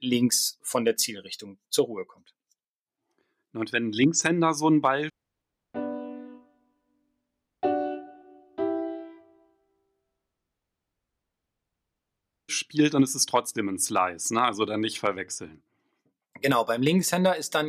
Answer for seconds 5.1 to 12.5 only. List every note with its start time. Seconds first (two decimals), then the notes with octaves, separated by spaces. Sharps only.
5.74 B3 D4
7.63 D4 F#4
8.58 E4 G4